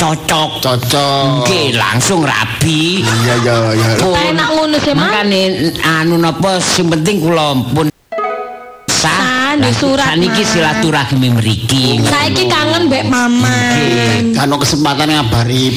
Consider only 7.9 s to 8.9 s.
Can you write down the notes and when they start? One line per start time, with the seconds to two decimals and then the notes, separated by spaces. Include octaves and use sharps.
8.12 E5
8.18 G#4
8.24 F#5
8.30 B4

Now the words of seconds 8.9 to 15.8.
Sah, sah. di surat, Saniki Man. silaturahmi mriki. Saiki kangen mbek maman. Kan kesempatan ngabari